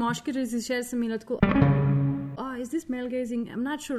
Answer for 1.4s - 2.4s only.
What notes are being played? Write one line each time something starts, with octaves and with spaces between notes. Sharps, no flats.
G3
A3
C#4
C#3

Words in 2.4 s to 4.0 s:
oh, is this male gazing? I'm not sure,